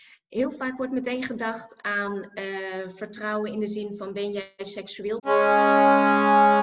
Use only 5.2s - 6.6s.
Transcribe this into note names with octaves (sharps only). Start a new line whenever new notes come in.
G#3 C#4